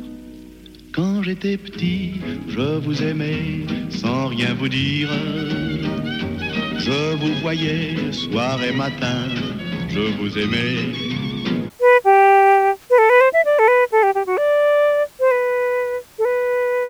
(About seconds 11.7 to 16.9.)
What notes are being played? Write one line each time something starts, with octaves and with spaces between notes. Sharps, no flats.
B4
G4
B4
A4
B4
C5
E5
D5
A4
B4
A4
G4
G4
F#4
D5
C5
B4
A4
B4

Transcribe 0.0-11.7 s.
Quand j'étais petit, je vous aimais sans rien vous dire. Je vous voyais soir et matin, je vous aimais.